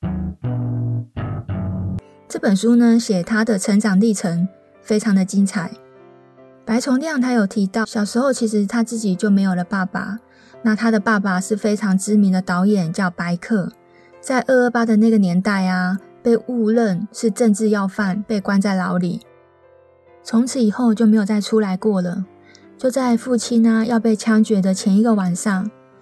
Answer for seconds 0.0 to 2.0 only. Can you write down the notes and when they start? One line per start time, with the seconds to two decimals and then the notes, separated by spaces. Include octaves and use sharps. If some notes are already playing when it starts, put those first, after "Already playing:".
0.03 D#2 F#3
0.44 A#2 B3 D4
1.16 D1 G1 G2 B2
1.48 G1 F#2 A2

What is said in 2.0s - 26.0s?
这本书呢写他的成长历程，非常的精彩。白崇亮他有提到，小时候其实他自己就没有了爸爸，那他的爸爸是非常知名的导演，叫白克。在二二八的那个年代啊，被误认是政治要犯，被关在牢里。从此以后就没有再出来过了。就在父亲呢要被枪决的前一个晚上，